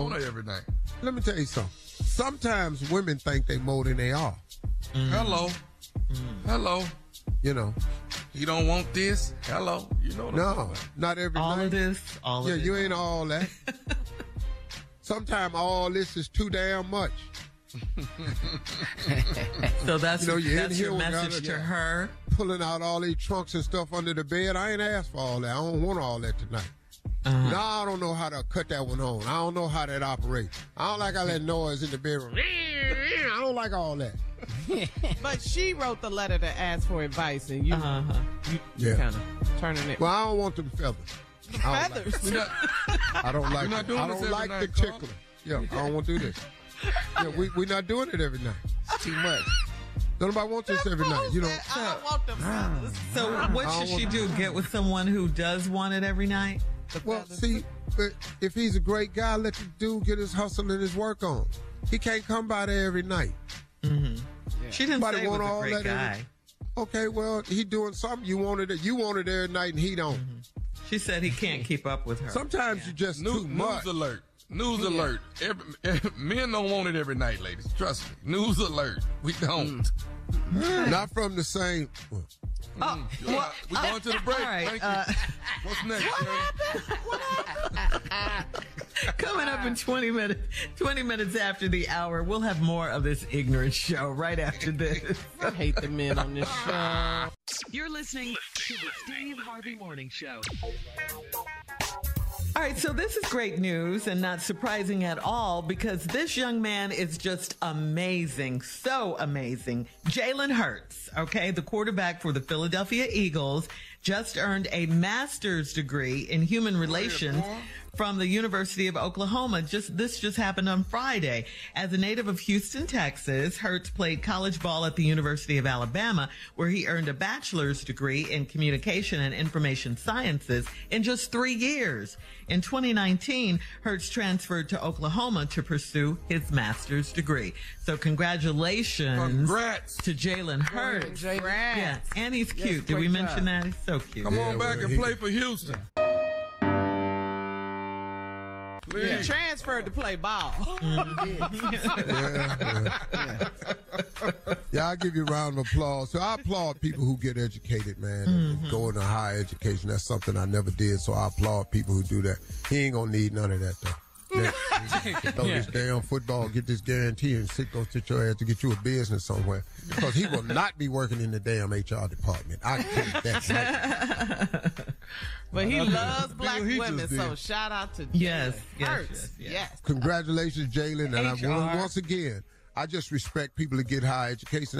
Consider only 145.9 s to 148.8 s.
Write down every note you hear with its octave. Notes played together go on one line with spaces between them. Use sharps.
D#5
G2